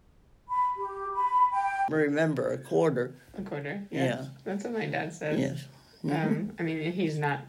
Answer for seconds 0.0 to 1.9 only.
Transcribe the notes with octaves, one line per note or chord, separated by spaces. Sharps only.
B5
G4
B5
G5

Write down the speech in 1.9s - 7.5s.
remember a quarter. A quarter. Yeah. That's what my dad says. Yes. Um, I mean, he's not.